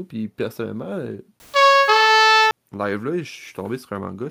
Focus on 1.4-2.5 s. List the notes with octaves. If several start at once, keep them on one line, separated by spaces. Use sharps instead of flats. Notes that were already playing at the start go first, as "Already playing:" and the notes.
C#5
A4